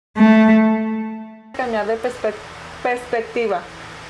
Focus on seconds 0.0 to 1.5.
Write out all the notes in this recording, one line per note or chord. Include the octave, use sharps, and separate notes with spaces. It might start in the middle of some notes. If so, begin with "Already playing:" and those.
A3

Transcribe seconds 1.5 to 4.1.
cambiar de perspe- perspectiva.